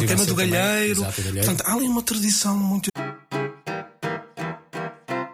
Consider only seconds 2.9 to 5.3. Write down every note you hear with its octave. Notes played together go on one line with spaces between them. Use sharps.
C#3 G3 C#4 E4 G#4
C#3 G3 C#4 E4 G#4
G#2 E3 G3 A#3
G#2 E3 G3 A#3
E2 E3 G3 A#3
E2 E3 G3 A#3
C3 G3 C4 F4 C5